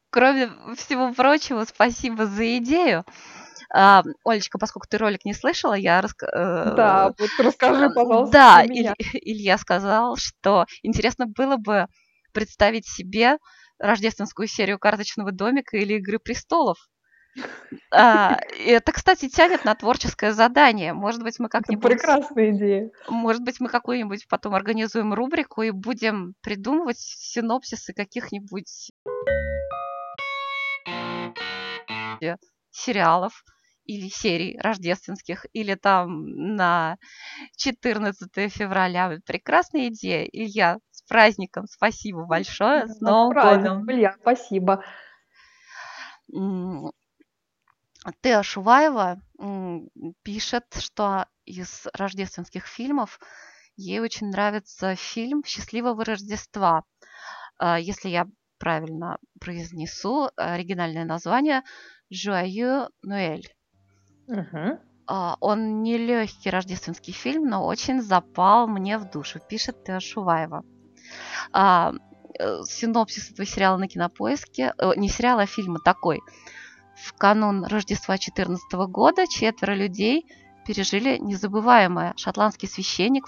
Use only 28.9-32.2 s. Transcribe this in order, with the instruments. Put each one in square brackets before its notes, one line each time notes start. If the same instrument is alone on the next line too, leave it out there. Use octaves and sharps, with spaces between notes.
[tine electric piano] G#4 B4 C6
[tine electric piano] D2 A#6 B6 [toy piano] C#5
[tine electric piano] F5 D6 D#6
[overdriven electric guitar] C#5
A#2 F3
A#4 F#5
A2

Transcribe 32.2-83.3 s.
э, сериалов или серий рождественских, или там на 14 февраля. Прекрасная идея. Илья, с праздником. Спасибо большое. С Новым годом. Илья, спасибо. Теа Шуваева пишет, что из рождественских фильмов ей очень нравится фильм «Счастливого Рождества». А, Если я правильно произнесу оригинальное название «Joyeux Noël». А, Он не легкий рождественский фильм, но очень запал мне в душу, пишет Теа Шуваева. А, э, Синопсис этого сериала на кинопоиске, э, не сериала, а фильма такой. В канун Рождества 2014 года четверо людей пережили незабываемое. Шотландский священник,